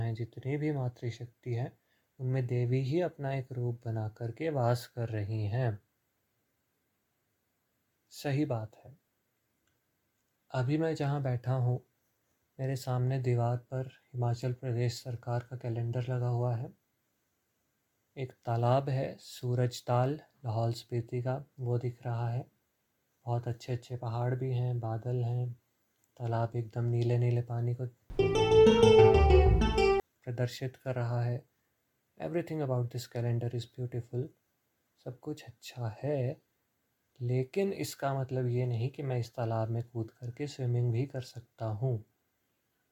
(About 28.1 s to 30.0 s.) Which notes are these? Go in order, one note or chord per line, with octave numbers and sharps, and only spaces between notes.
A1 G4
A1 A4
A1 A4
A3 A#4
A2 A4
A2 G4
D2 G4
D2 F#4
A1
A3 A4
G4